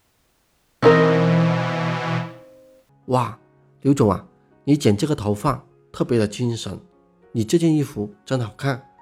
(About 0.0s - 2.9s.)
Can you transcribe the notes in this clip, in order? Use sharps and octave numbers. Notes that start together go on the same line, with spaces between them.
B2 E3 C4 D#4 A#4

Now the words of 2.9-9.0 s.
：“哇，刘总啊！”你剪这个头发特别的精神，你这件衣服真好看，